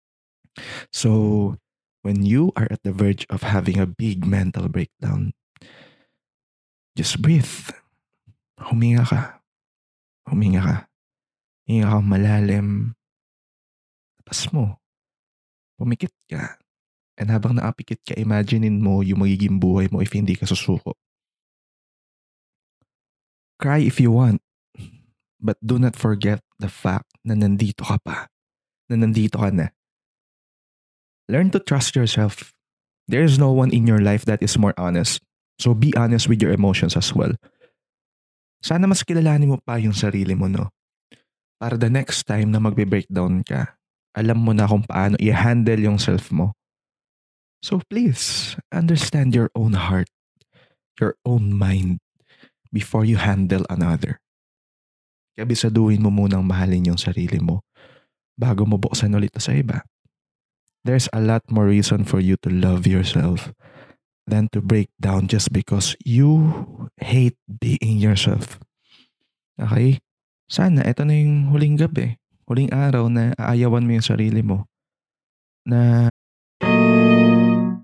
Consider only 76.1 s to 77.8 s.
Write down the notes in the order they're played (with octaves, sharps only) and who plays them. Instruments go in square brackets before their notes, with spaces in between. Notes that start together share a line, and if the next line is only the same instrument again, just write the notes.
[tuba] A#2 [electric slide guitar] F#3 [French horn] A3 [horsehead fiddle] D#5